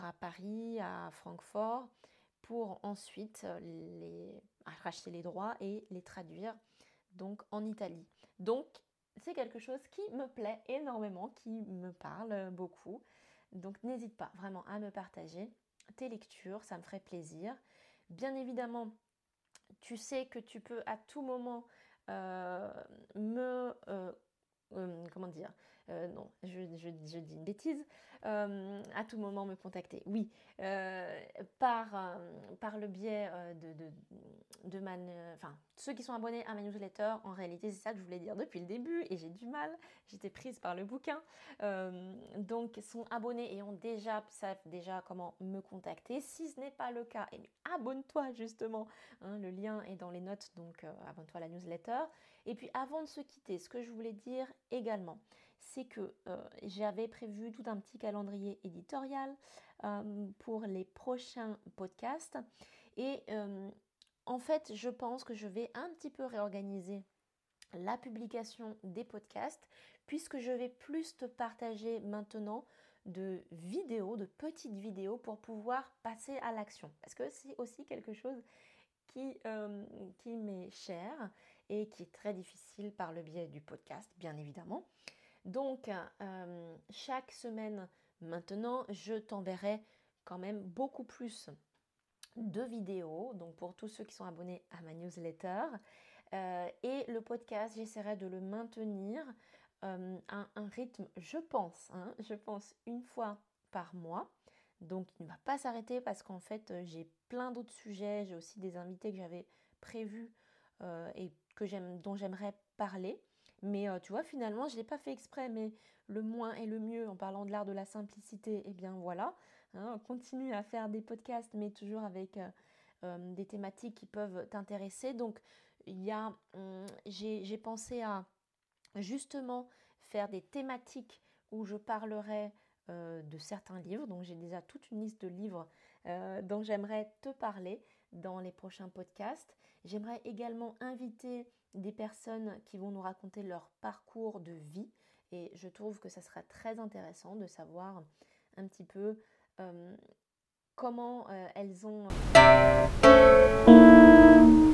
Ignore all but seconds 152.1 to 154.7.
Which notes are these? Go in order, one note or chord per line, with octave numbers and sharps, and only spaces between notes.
C3 D5 E5
A3 C#4 C5
A#3 D#4 E4